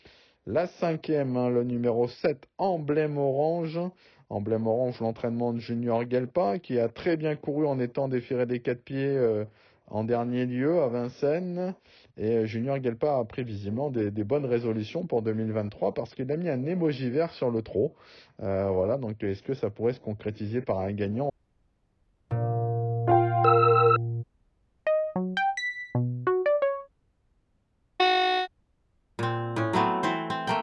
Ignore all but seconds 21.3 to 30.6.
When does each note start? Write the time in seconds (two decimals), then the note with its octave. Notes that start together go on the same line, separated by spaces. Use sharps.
22.31 A#2
23.08 F4 F5 G5
23.44 A#4 E6
24.87 D#5
25.16 F#3
25.37 G5
25.57 B6
25.95 B2
26.27 F#4
26.46 D5
26.62 C#5
28.00 F#4
29.19 A#2 C4
29.56 A2 C#4
29.73 F#3 A3 B3 C4
30.03 E3 C4 C5
30.30 C4
30.47 A3 A#3 G5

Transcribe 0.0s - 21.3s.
La cinquième, hein, le numéro 7, Emblème Orange. Emblème Orange, l'entraînement de Junior Gelpa, qui a très bien couru en étant déféré des quatre pieds euh, en dernier lieu à Vincennes. Et euh, Junior Gelpa a pris visiblement des, bonnes résolutions pour 2023 parce qu'il a mis un émoji vert sur le trot. Euh, voilà, donc est-ce que ça pourrait se concrétiser par un gagnant?